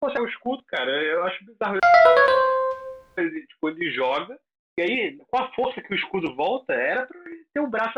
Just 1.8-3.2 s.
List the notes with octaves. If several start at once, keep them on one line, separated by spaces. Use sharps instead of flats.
F5
E5
B4
C#5
C5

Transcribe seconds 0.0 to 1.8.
consegue o escudo, cara? Eu acho bizarro.